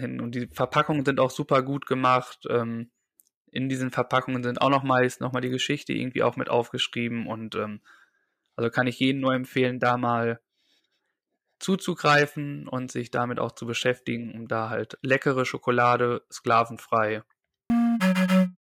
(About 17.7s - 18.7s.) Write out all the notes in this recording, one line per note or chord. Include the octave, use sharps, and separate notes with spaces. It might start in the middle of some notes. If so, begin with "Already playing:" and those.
Already playing: A#3
F#3
F#3
F#3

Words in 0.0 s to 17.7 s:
hin. Und die Verpackungen sind auch super gut gemacht. Ähm, in diesen Verpackungen sind auch noch meist noch mal die Geschichte irgendwie auch mit aufgeschrieben. Und ähm, also kann ich jedem nur empfehlen, da mal zuzugreifen und sich damit auch zu beschäftigen, um da halt leckere Schokolade sklavenfrei